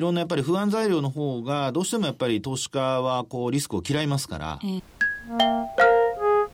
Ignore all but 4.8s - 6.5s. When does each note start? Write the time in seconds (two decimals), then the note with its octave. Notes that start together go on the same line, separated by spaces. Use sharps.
5.01 G#6
5.24 A#3
5.40 E5 G5 G7
5.78 A#4 C5 F5 F6
6.20 G#4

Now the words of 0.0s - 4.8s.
ろんなやっぱり不安材料の方が、どうしてもやっぱり投資家はこうリスクを嫌いますから、ええ。